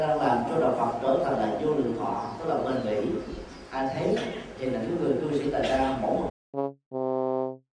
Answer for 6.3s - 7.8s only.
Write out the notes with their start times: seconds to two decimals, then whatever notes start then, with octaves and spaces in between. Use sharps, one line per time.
6.54 C#3
6.93 C3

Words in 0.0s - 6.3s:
đang làm cho đạo phật trở thành là vô lượng thọ, tức là bền bỉ. Ai thấy thì là những người cư sĩ tại ra mỗi một